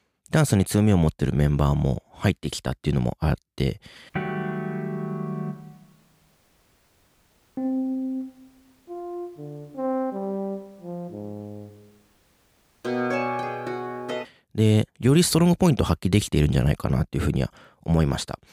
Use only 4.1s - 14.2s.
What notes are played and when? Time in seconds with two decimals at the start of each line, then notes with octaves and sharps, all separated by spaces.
4.15 D#3 F#3 G3 A3 F#4 G4
7.57 C4
8.89 F4
9.38 D3
9.76 C4
10.13 G3
10.81 F3
11.11 G#2
12.85 B2 A#3 G5
13.10 C#5 D5 G#5 A5
13.39 G#4 G5
13.67 F#4
14.09 A4 B4 D#5 F5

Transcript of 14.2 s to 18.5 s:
で、よりストロングポイントを発揮できているんじゃないかなっていうふうには思いました。